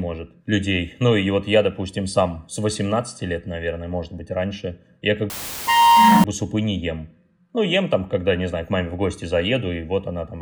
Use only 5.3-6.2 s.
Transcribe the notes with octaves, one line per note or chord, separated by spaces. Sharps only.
A#5 C6
G3 A3
E3 F#3 D4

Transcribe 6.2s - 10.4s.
бы супы не ем. Ну, ем там, когда, не знаю, к маме в гости заеду, и вот она там